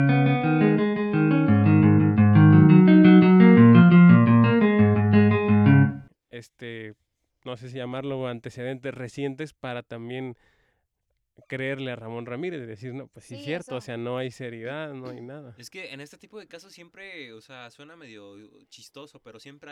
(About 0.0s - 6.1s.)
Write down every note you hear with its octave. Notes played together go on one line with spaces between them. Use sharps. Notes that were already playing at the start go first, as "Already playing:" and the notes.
Already playing: C#3
B3
B3
D#3
G#3
G#3
G#3
D#3
C#4
G#2
D#3
G#2
G#2
G#2
D#3
F#3
F#3
D#4
F#3
F#3
A#3
A#2
F3
F3
A#2
A#2
A#3
G#3
G#2
G#2
G#3
G#3
G#2
C#3